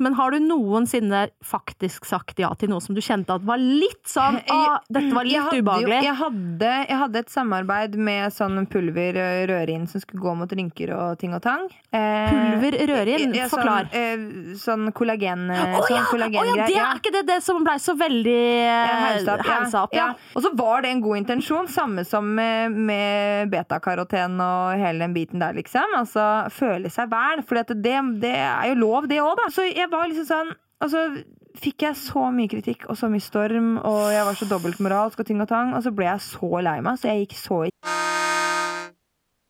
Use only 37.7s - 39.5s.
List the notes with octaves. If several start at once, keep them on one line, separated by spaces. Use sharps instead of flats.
F3 D#4